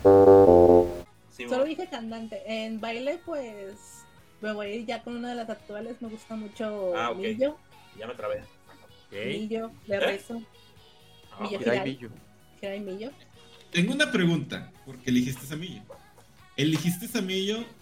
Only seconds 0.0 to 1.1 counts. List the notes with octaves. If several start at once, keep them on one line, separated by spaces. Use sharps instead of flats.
G2
G2
F2
F2